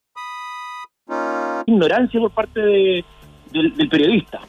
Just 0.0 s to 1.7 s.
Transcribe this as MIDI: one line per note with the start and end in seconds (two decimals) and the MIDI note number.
0.17 0.84 83
0.17 0.84 87
1.09 1.61 58
1.09 1.61 61
1.09 1.61 63
1.09 1.61 65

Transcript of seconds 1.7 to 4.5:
ignorancia por parte de- del, del periodista.